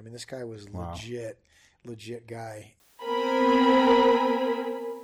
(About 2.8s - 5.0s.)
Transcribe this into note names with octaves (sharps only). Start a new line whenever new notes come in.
B3 C4 A#4 C5 G#5 B5